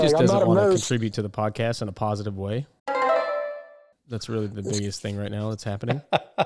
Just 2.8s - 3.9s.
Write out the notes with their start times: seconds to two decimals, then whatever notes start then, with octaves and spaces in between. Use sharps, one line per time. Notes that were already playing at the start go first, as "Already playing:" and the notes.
2.88 C#4
2.95 C5
3.02 C4
3.09 E5
3.16 D5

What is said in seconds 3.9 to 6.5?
That's really the biggest thing right now that's happening.